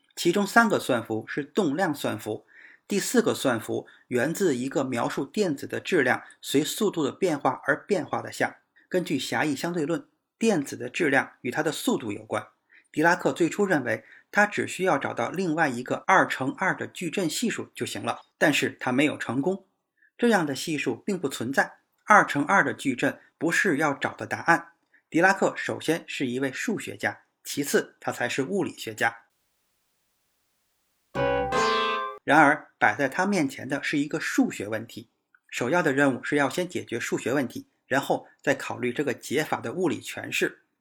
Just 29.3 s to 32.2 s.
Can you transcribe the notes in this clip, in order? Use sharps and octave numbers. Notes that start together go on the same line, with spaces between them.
C2 C#4 G4 B4 C#5
A3 B3 G#4 C5 E5 D6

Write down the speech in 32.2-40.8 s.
然而摆在他面前的是一个数学问题，首要的任务是要先解决数学问题，然后再考虑这个解法的物理诠释。